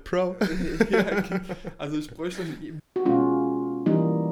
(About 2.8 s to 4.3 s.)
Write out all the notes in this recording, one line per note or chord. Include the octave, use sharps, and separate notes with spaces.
F#4
B2 G#3 C#4 F4
E3 G3 A#3 D#4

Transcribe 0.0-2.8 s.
Pro. ja, also ich bräuchte dann